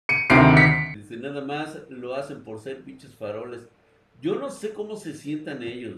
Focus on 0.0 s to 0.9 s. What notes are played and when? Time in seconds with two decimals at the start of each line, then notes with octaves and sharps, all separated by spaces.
0.09 C#7 D#7
0.30 D2 C3 D#3 C7 D7
0.57 B6 C#7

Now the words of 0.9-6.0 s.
Dice, nada más lo hacen por ser pinches faroles. Yo no sé cómo se sientan ellos.